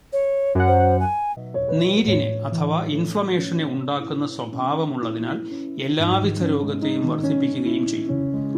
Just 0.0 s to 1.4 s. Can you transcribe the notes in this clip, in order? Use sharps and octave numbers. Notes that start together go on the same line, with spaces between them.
C#5
F#2 F#5
C5
G#5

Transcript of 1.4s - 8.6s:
നീരിനെ അഥവാ ഇൻഫ്ലമേഷനെ ഉണ്ടാക്കുന്ന സ്വഭാവമുള്ളതിനാൽ എല്ലാവിധ രോഗത്തെയും വർദ്ധിപ്പിക്കുകയും ചെയ്യും.